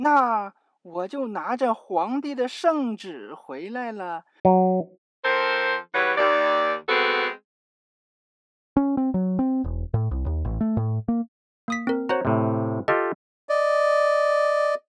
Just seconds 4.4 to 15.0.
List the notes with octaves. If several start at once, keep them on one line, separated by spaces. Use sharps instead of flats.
F#3
F3 C4 A4 A#4 C5
E2 E3 G3 B4 C#5 F#5
D#2 D5
G#3 B3 C4 F#4 A4 B4
C#4
C4
F#3
C4
E1
A2
C2
D#2
A1
A3
A2
A#3
A#3 D#6 B6
C4 A#4
F#4 C5 C#5 A#5
A2 C3
F4 G4 A4 D#5
D5 D#5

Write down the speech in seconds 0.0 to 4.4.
那我就拿着皇帝的圣旨回来了，